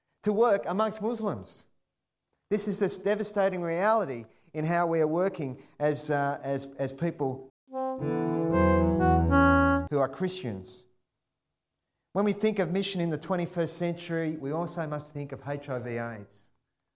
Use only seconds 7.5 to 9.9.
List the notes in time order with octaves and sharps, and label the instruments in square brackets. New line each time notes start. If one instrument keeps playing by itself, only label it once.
[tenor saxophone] C4
[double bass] D3 [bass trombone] E3 [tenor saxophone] B3
[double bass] E2 F#3 [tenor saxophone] C5
[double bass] E2 [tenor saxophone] F#4
[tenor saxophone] C#4